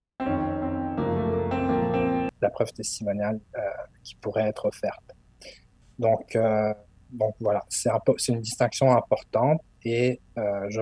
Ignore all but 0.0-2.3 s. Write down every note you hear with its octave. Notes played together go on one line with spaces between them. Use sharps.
C4
F2 D#3 C#4
C4
F#2 C#3 F3 A#3
A3
A#3
C4
A#2 F3 A#3
C4